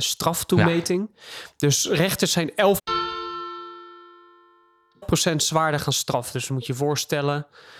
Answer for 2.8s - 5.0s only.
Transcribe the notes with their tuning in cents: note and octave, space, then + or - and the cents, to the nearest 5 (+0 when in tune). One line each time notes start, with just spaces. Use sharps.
F4 +0 A4 +25